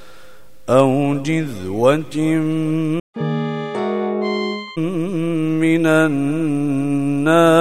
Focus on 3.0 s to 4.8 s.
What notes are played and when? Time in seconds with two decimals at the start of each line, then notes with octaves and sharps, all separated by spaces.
3.16 D#3 A#3 G#4 D5
3.75 G#3 D#4 F#4 A#4 E5 F#5
4.22 C6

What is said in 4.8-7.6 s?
من النار